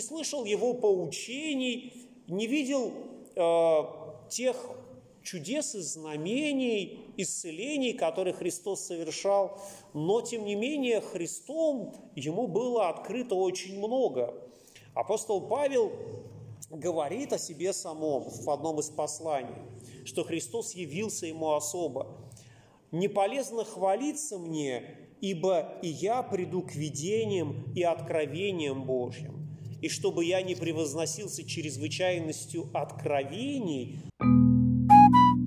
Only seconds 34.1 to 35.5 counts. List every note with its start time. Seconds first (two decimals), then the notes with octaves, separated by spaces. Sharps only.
34.20 E2 B2 G#3 B3
34.89 B2 F#3 B3 D4 G#5
35.13 B5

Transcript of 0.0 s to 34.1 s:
слышал его поучений, не видел э, тех чудес и знамений, исцелений, которые Христос совершал, но тем не менее Христом ему было открыто очень много. Апостол Павел говорит о себе самом в одном из посланий, что Христос явился ему особо. «Не полезно хвалиться мне, ибо и я приду к видениям и откровениям Божьим. И чтобы я не превозносился чрезвычайностью откровений,